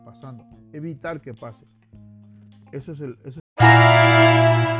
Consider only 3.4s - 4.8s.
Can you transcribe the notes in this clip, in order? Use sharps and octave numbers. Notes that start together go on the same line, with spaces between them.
A#2 E4 F#4 D5 F5 G#5 A#5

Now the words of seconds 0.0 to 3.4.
pasando. Evitar que pase. Ese es el, ese